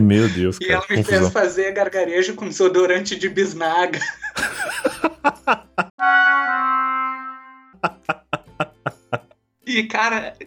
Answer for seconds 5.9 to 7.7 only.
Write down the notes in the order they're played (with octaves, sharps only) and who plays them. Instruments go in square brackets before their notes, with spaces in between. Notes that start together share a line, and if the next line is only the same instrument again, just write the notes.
[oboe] C#4 [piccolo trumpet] F#5
[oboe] C#4
C4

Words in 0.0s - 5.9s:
Meu Deus, cara, E ela me confusão. fez fazer gargarejo com desodorante de bisnaga.